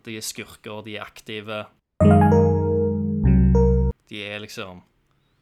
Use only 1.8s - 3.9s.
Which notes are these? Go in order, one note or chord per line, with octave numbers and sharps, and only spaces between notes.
F#2 D#3 G#3 D#5
F5
G#5
A#4
C2 C3 F#3
A#4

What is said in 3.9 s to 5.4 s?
de er liksom